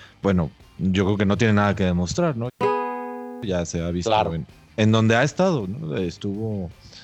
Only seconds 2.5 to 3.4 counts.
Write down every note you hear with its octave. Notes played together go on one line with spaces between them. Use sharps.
B3 G#4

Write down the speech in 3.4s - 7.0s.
Ya se ha visto en, donde ha estado, ¿no? Estuvo